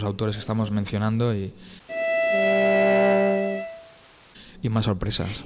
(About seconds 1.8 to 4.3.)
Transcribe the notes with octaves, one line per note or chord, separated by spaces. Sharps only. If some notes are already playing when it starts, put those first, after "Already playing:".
E5
G3